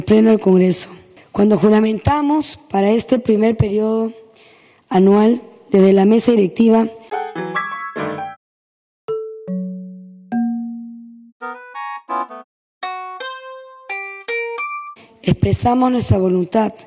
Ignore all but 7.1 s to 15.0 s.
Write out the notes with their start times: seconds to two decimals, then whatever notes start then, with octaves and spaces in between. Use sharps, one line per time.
7.11 G#4 A4 F#5 G5
7.35 E3 F#3
7.54 C#6 D6 E6 G#6 B6
7.71 C#6
7.96 G2 D3 D#3 A3
8.18 G5
9.08 A4
9.48 F#3
10.32 A#3
11.42 B3 A#4
11.54 B4
11.75 G#5 A#5 C#6
12.09 B3 C#4 E4 F4
12.29 A3 B3
12.83 F#4
13.20 C5
13.89 G4
14.28 A#4
14.58 D6